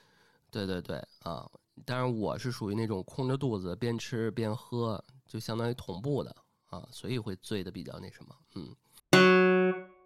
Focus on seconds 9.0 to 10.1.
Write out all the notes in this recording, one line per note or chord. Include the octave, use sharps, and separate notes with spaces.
F#3